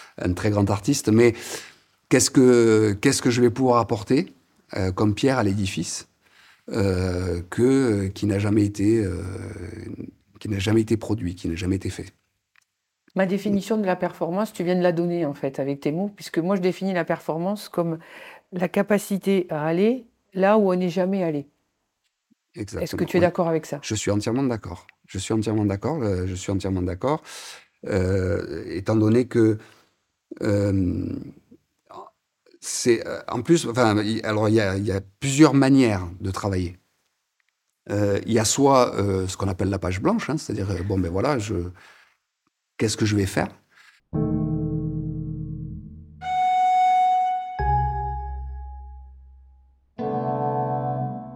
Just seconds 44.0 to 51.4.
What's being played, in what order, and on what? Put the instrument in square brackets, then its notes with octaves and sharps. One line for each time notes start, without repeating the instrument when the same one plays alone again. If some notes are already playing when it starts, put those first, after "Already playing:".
[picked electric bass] E1 D#3 A3
[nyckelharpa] F#5
[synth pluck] C2 G#5
[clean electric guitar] C2 B3 [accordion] D3 A3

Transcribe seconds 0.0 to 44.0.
un très grand artiste mais qu'est-ce que qu'est-ce que je vais pouvoir apporter euh, comme pierre à l'édifice euh, que qui n'a jamais été qui n'a jamais été produit qui n'a jamais été fait? Ma définition de la performance, tu viens de la donner en fait avec tes mots, puisque moi je définis la performance comme la capacité à aller là où on n'est jamais allé. Est-ce que tu es d'accord avec ça? Je suis entièrement d'accord. Je suis entièrement d'accord. Euh, je suis entièrement d'accord. Euh, étant donné que euh, c'est en plus, enfin, alors il y, a, plusieurs manières de travailler. il y a soit ce qu'on appelle la page blanche, hein, c'est-à-dire, bon, ben voilà, je, qu'est-ce que je vais faire?